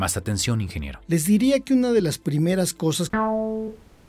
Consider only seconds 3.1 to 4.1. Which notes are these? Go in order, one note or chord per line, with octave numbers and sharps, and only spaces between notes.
A3